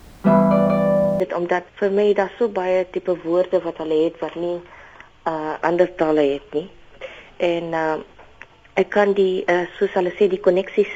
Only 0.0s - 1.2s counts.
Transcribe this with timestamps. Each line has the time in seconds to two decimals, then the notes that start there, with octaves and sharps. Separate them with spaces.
0.24 G2 E3 G3 B3 E5
0.51 D5
0.69 D5